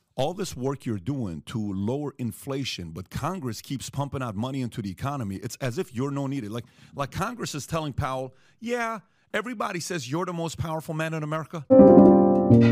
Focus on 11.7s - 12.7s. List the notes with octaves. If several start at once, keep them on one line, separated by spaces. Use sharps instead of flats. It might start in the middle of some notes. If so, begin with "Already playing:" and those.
Already playing: C4 D4 C5 D5
G3 G4
F4
G3 G4
F4
A#2 A#3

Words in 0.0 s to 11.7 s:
all this work you're doing to lower inflation, but Congress keeps pumping out money into the economy. It's as if you're no needed. Like like Congress is telling Powell, yeah, everybody says you're the most powerful man in America.